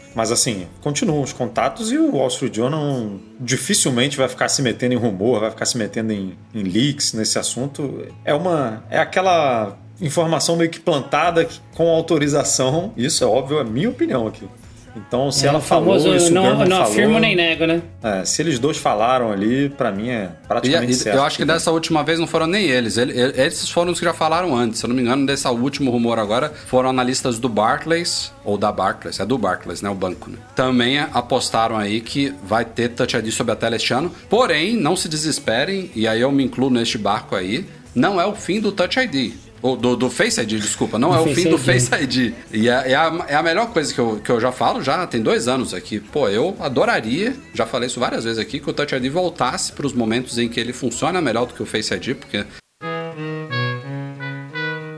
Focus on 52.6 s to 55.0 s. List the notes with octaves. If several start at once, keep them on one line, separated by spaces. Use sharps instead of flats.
E3 G#4
D#3
B2 C#5
C#3
C#3 B4
D#3 B4